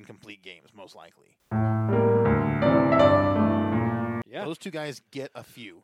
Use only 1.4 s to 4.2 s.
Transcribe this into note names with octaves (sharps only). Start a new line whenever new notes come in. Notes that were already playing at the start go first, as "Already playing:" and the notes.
A2
G3 A#3
D2
C3 E3 D5
E5
G2 D5
A3
E3
A#2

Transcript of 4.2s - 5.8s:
Yeah. Those two guys get a few.